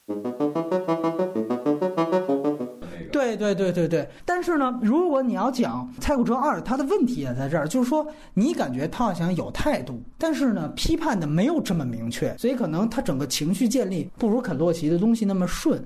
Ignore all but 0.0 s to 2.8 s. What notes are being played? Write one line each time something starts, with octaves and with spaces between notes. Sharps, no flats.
G#2
B2
D3
E3
F#3
E3
E3
F#3
A2
B2
D3
F#3
E3
F#3
C#3
D3
B2